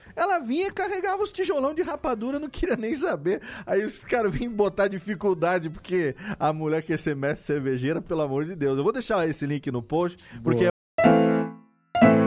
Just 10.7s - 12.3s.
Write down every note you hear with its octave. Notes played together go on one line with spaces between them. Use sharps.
E5
E3 A3 C4 F5
F5
A2 E3 A3 C4 E5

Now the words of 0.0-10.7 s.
Ela vinha e carregava os tijolão de rapadura, não queria nem saber. Aí os caras vinham botar dificuldade porque a mulher quer ser mestre cervejeira, pelo amor de Deus. Eu vou deixar esse link no post, porque Boa.